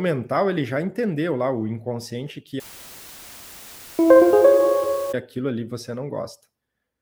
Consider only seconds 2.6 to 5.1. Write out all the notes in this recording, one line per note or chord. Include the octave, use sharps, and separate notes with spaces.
E4
C5
F4
G#4
C#5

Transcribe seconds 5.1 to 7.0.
aquilo ali você não gosta.